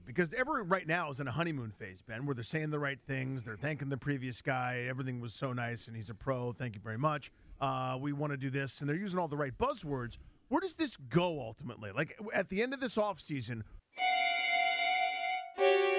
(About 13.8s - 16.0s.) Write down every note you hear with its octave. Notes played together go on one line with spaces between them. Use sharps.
F5 F#5 C7 D7
F#4 G4 C#5